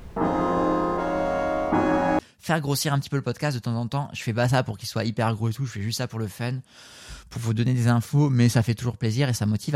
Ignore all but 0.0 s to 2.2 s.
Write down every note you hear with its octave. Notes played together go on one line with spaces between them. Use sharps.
F#2
F2 G#2 F4 G#4 C5
G#3 D#4 F#4 C#5 F5
F2 G#2 F#4 C#5 G#5